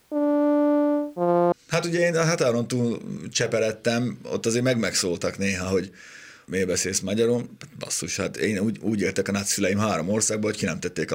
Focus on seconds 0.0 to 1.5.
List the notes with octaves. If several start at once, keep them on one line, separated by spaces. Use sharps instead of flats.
D4
F3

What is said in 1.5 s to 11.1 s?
Hát ugye én a határon túl cseperedtem, ott azért meg megszóltak néha, hogy miért beszélsz magyarul? Basszus, hát én úgy, úgy éltek a nagyszüleim három országban, hogy ki nem tették a